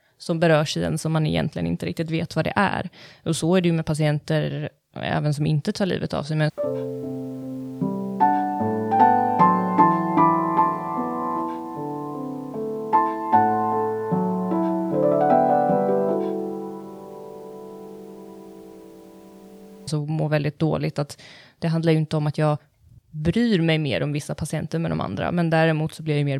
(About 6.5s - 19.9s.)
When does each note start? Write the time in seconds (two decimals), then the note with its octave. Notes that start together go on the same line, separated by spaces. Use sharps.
6.58 D5
6.63 C3 A4 C5
7.03 C3
7.42 C4
7.81 G3
8.20 D4 F#5 A5
8.60 A2
8.91 G5
8.99 B3 F#5 A5
9.39 F#3 A5 C6
9.78 E3 A5 C6
10.17 E3 B5 D6
10.57 E4 A5 C6
10.97 B3
11.36 E4
11.75 D3
12.14 C4
12.54 A3
12.93 E4 A5 C6
13.32 A2 F#5 A5
13.72 A3
14.11 F#3
14.51 E4
14.91 D3 C5
15.03 D5
15.12 E5
15.21 F#5
15.30 B3 E5 G5
15.49 D5 F#5
15.69 G3 B4 D5
15.88 G4 B4
16.08 E4 F#4 A4